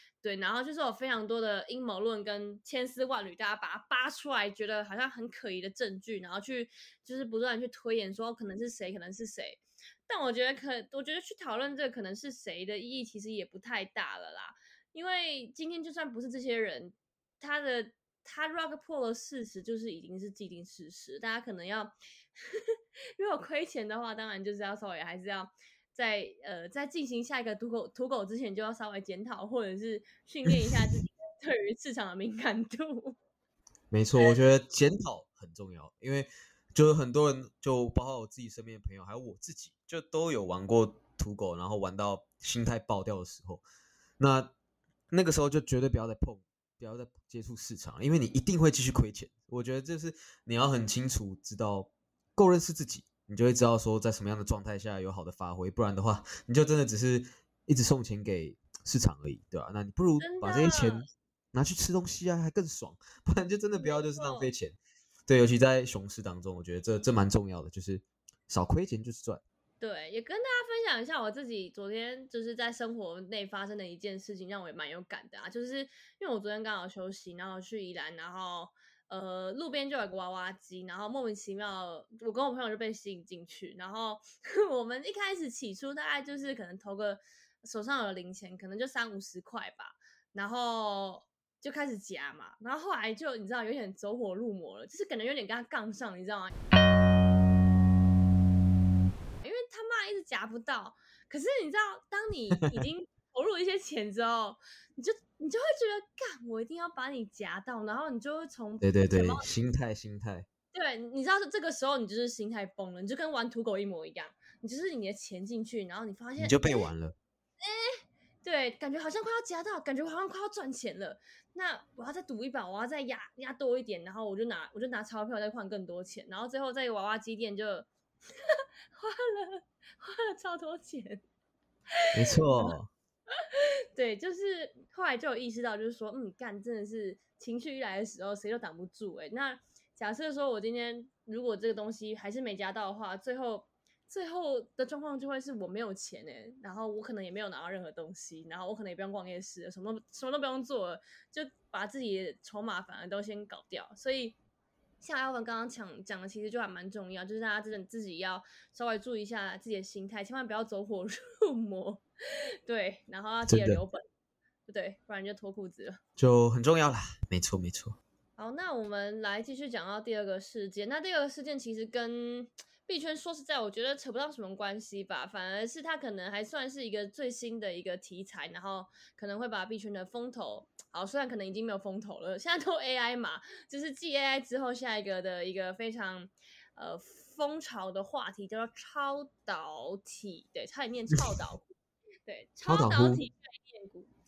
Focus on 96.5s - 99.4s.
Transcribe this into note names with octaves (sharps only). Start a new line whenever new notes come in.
F#2 D#5